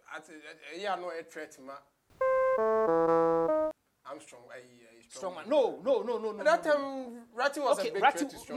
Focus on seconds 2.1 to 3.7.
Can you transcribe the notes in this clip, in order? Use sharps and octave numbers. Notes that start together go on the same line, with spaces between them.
C5
A3
E3
E3
D#4